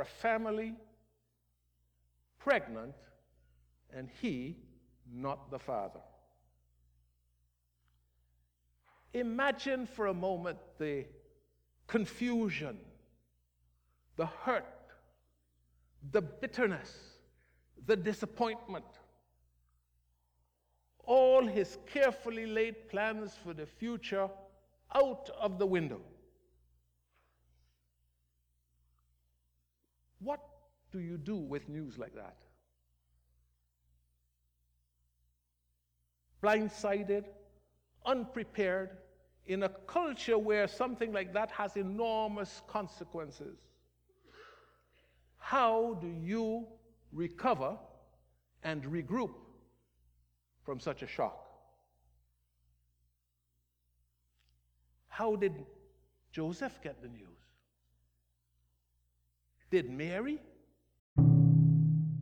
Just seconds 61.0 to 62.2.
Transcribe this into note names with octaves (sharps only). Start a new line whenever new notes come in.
B2 D#3 C#4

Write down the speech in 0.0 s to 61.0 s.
family, pregnant, and he not the father. Imagine for a moment the confusion, the hurt, the bitterness the disappointment, all his carefully laid plans for the future out of the window. What do you do with news like that? Blindsided, unprepared, in a culture where something like that has enormous consequences. How do you recover and regroup from such a shock. How did Joseph get the news? Did Mary,